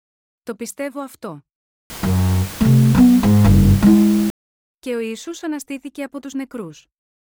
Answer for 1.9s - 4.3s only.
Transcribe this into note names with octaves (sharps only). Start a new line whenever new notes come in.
F#2
C3 A3
F#3 B3
G#2
F#1 G2
G#3 E4